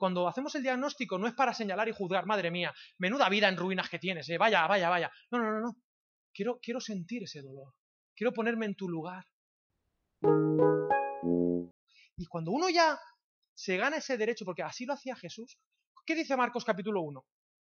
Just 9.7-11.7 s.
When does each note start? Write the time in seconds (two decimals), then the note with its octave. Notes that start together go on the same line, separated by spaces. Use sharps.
10.24 D#3 G#4 A#4
10.59 G#4 B4
10.90 C#5 G#5
11.23 F2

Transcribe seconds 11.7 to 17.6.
Y cuando uno ya se gana ese derecho, porque así lo hacía Jesús, ¿Qué dice Marcos capítulo 1?